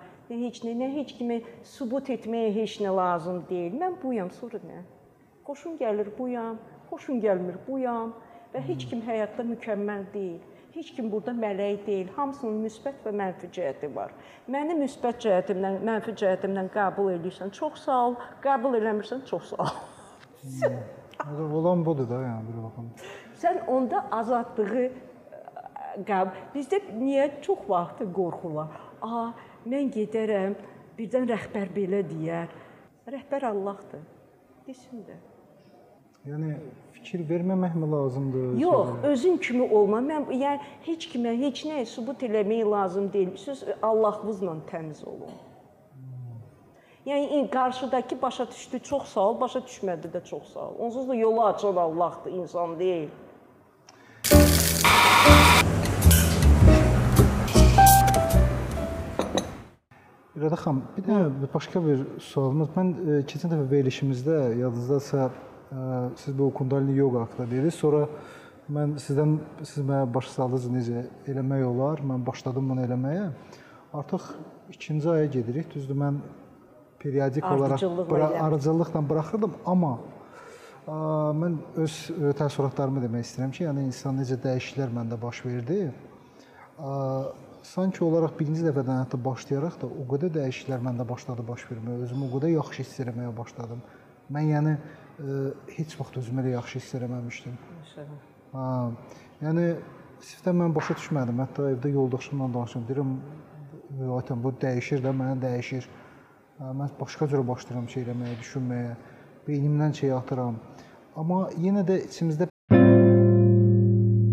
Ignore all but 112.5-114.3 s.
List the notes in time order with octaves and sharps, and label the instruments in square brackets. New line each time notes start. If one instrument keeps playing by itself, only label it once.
[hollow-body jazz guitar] A2 G3 C4 F4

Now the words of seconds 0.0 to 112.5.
heç nə, nə heç kimi sübut etməyə heç nə lazım deyil. Mən buyam, sonra nə? Xoşum gəlir buyam, xoşum gəlmir buyam və heç kim həyatda mükəmməl deyil. Heç kim burada mələk deyil. Hamısının müsbət və mənfi cəhəti var. Məni müsbət cəhətimdən, mənfi cəhətimdən qəbul edirsən, çox sağ ol. Qəbul eləmirsən, çox sağ ol. Hmm. Olan budur da, yəni bir baxın. Sən onda azadlığı qəbul. Bizdə niyə çox vaxt qorxurlar? Aha, mən gedərəm, birdən rəhbər belə deyər. Rəhbər Allahdır. Desin də. Yəni fikir verməməkmi lazımdır? Yox, sonra? özün kimi olma. Mən yəni heç kimə heç nəyə sübut eləmək lazım deyil. Siz Allahınızla təmiz olun. Yəni qarşıdakı başa düşdü, çox sağ ol, başa düşmədi də çox sağ ol. Onsuz da yolu açan Allahdır, insan deyil. İradə xanım, bir də başqa bir sualımız. Mən e, keçən dəfə verilişimizdə yadınızdasə e, siz bu kundalini yoga haqqında dediniz. Sonra mən sizdən siz mənə baş saldınız necə eləmək olar. Mən başladım bunu eləməyə. Artıq ikinci aya gedirik. Düzdür, mən periodik olaraq bura, arıcıllıqla buraxırdım, amma ə, mən öz təəssüratlarımı demək istəyirəm ki, yəni insan necə dəyişikliklər məndə baş verdi. Ə, sanki olaraq birinci dəfədən hətta başlayaraq da o qədər dəyişikliklər məndə başladı baş verməyə. Özümü o qədər yaxşı hiss etməyə başladım. Mən yəni ə, e, heç vaxt özümü elə yaxşı hiss etməmişdim. Ha, yəni sifətən mən başa düşmədim. Hətta evdə yoldaşımla danışıram. Deyirəm, "Aytan bu dəyişir də, mənə dəyişir." Mən başqa cür başlayıram şey eləməyə, düşünməyə. Beynimdən şey atıram. Amma yenə də içimizdə